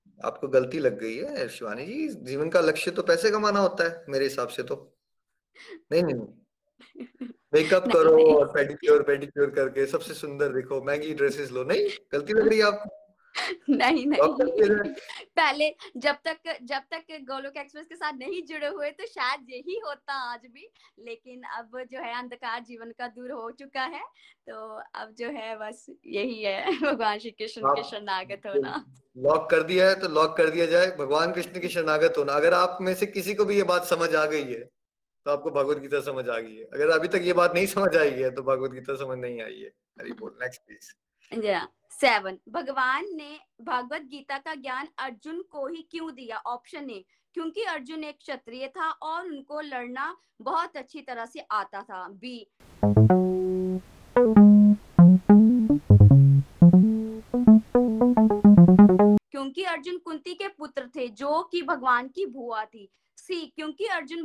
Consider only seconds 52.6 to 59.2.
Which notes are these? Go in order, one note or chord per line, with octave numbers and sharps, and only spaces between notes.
G#2
A2
F#3
B3
A3
G#3
F3
F#3
G#3
A3
B3
A3
D3
G#2
G#2
C#3
F3
F#3
A3
B3
A3
B3
A3
B3
A3
G#3
G#3
F3
F#3
G#3
F#3
G#3